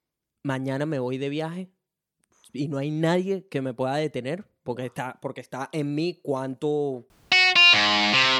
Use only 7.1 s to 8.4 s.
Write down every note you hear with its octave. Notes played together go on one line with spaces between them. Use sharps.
F#4
F4
G#2
C3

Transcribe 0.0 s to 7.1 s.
Mañana me voy de viaje y no hay nadie que me pueda detener porque está, porque está en mí cuánto,